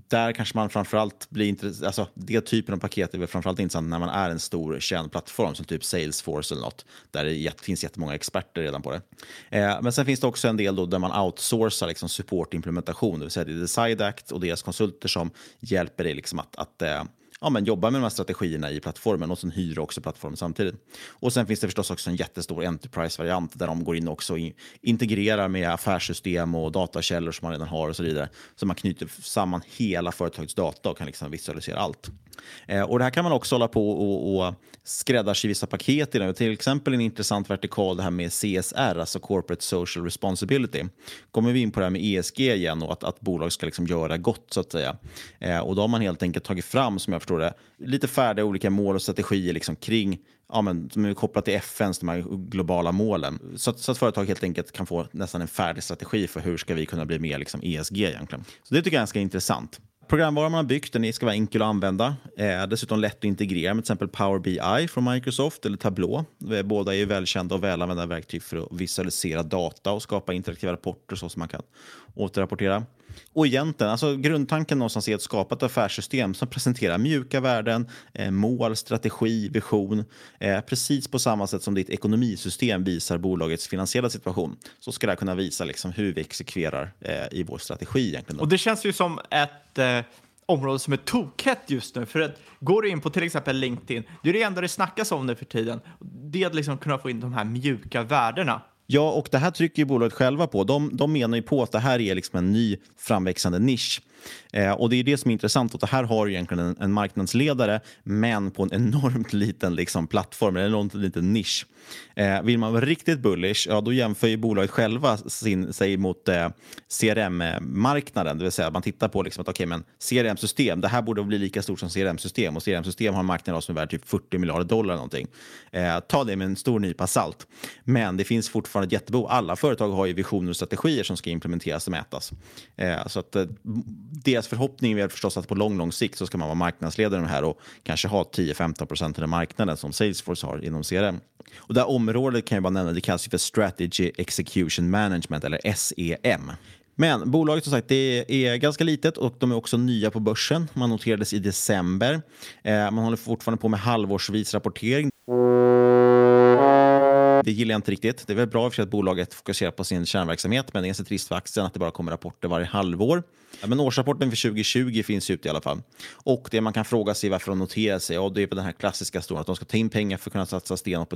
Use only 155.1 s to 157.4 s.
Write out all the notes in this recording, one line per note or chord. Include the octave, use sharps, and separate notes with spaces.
B2
C#3
C#3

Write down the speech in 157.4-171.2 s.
Det gillar jag inte riktigt. Det är väl bra i för sig att bolaget fokuserar på sin kärnverksamhet, men det är ganska trist för aktien att det bara kommer rapporter varje halvår. Men årsrapporten för 2020 finns ute i alla fall. Och det man kan fråga sig varför de noterar sig, ja, det är på den här klassiska storyn att de ska ta in pengar för att kunna satsa stenhårt på